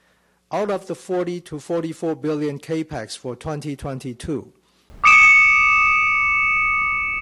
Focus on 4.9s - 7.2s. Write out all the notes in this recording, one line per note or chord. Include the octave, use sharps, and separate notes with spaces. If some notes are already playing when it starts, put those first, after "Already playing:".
D6 D#6 C#7 D7 E7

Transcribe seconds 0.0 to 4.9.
Out of the 40 to 44 billion capex for 2022,